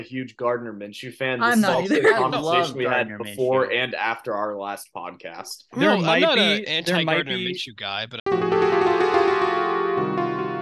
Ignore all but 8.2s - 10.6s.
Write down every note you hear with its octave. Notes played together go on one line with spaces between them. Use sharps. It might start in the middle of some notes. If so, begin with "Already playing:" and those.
G4
A2 F3 F#4
F#4 G#4
G4 A4
F#4 G#4
F4 G4
F#4
F4
F#4 G#4
F4 G4
F#4
F#4
C3 D#3 G3 F#4
F4
F#4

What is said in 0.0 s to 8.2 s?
huge Gardner Minshew fan. I'm This not is also either. a I love conversation we had Gardner before Minshew. and after our last podcast. There no, might I'm not be- an there anti might Gardner be- Minshew guy, but